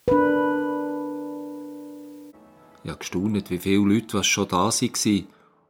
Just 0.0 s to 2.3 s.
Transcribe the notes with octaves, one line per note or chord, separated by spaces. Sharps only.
D4 A#4 B4